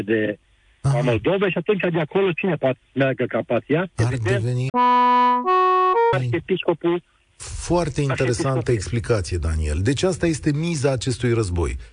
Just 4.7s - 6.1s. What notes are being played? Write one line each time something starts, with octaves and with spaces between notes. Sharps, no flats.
B3
F#4
A#4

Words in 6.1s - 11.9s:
Arhiepiscopul foarte interesantă explicație, Daniel. Deci asta este miza acestui război.